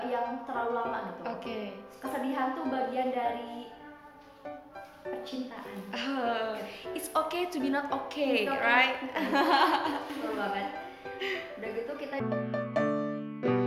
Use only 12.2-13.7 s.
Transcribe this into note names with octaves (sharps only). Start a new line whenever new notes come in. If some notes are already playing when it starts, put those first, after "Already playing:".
Already playing: B2 A3
D5
D5
D3 A3 D5
B2 G3 B3